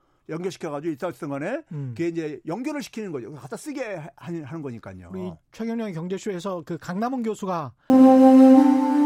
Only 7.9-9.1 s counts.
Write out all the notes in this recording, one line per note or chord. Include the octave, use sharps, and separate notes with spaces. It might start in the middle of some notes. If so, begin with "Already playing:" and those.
Already playing: C4
D4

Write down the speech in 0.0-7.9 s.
연결시켜가지고 있었던 간에 음. 그게 이제 연결을 시키는 거죠. 갖다 쓰게 하는 거니까요. 우리 최경영의 경제쇼에서 그 강남은 교수가